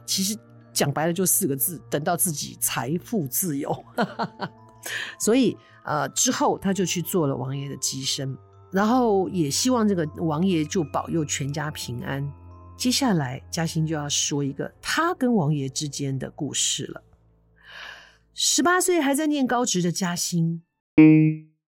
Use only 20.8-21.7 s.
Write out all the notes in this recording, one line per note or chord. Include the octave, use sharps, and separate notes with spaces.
D#3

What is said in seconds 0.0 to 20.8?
其实。讲白了就四个字：等到自己财富自由。所以，呃，之后他就去做了王爷的乩身，然后也希望这个王爷就保佑全家平安。接下来，嘉兴就要说一个他跟王爷之间的故事了。十八岁还在念高职的嘉兴，